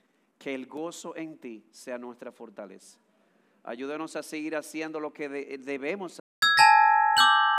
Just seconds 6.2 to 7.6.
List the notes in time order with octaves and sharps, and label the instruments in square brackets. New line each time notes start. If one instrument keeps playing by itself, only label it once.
[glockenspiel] E6 G#6
G#5 A5 G#6 A#6
D6 E6 G6 F#7